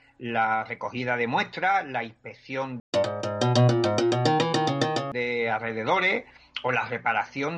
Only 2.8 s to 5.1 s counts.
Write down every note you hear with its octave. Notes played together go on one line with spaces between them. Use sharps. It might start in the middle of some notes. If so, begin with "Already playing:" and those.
G2
G#2
G#2
B2
B2
A#2
G#2
A#2
B2
D#3
E3
D#3
C#3
D#3
C#3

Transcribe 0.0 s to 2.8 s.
la recogida de muestras, la inspección